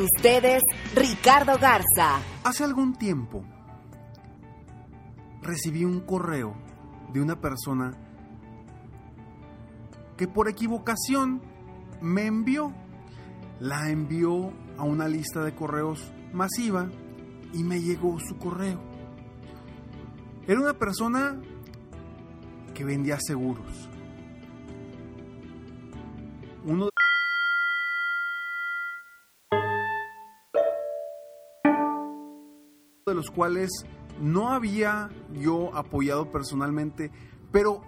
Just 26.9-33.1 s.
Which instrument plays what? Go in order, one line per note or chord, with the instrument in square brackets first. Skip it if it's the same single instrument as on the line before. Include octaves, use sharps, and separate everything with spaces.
[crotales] F6 B6
[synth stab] G#2 G#3 G#6 [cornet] A5
[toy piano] A#4 D5 E5
[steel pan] D4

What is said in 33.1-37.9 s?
de los cuales no había yo apoyado personalmente, pero